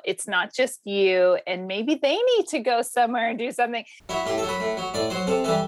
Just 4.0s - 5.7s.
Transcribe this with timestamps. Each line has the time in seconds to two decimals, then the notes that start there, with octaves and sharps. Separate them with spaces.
4.09 F#3 E4
4.26 A2 G4
4.38 A4
4.43 F#3
4.48 B4
4.60 A2
4.77 F#3
4.94 A2 D5
5.10 F#3 C5
5.27 C3 A4
5.44 E3 G3 A4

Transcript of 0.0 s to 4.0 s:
It's not just you, and maybe they need to go somewhere and do something.